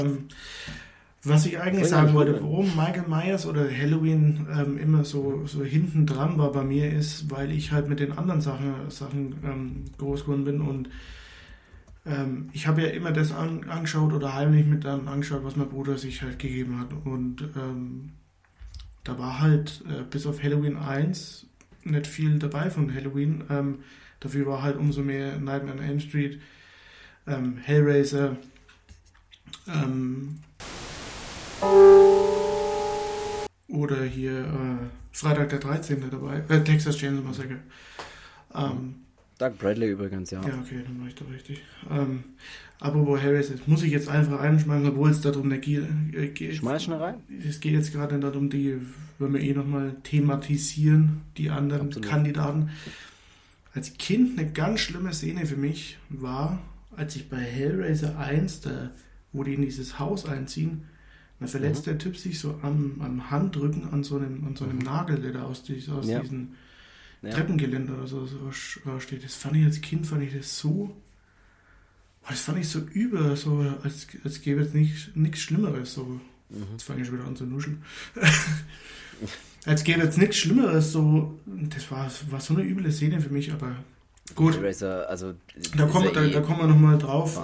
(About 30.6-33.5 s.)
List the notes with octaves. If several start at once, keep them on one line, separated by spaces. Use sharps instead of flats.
G3 G#4 A4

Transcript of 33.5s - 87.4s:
oder hier äh, Freitag der 13. dabei, äh, Texas Chainsaw Massacre. Ähm, Doug Bradley übrigens, ja. Ja, okay, dann war ich da richtig. Ähm, apropos Harris, das muss ich jetzt einfach reinschmeißen, obwohl es darum nicht geht. Äh, Schmeiß schnell rein. Es geht jetzt gerade darum, die, wenn wir eh nochmal thematisieren, die anderen Absolut. Kandidaten. Als Kind eine ganz schlimme Szene für mich war, als ich bei Hellraiser 1, da, wo die in dieses Haus einziehen, da verletzt mhm. der Typ sich so am, am Handrücken an so einem, an so einem mhm. Nagel, der da aus, aus ja. diesen ja. Treppengeländer oder so, so steht. Das fand ich als Kind, fand ich das so. Das fand ich so übel, so als, als gäbe es nichts Schlimmeres. So. Mhm. Jetzt fange ich schon wieder an zu nuscheln. als gäbe es nichts Schlimmeres. So. Das war, war so eine üble Szene für mich, aber gut. Racer, also, da, kommen, da, eh da kommen wir nochmal drauf.